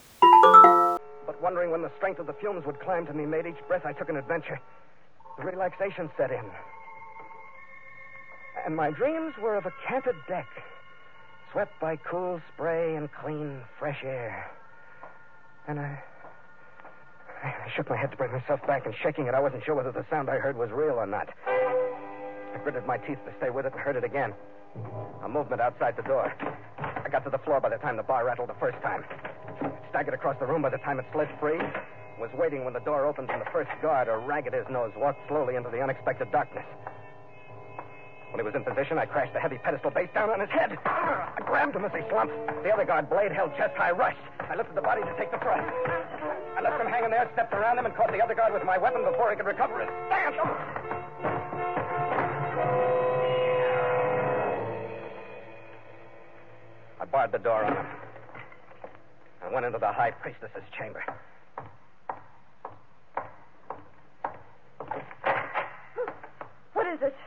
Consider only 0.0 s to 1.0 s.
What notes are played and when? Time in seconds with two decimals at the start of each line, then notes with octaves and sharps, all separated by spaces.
0.22 F4 B5
0.33 A5
0.43 A4 C5 D6
0.54 E6
0.64 F4 F5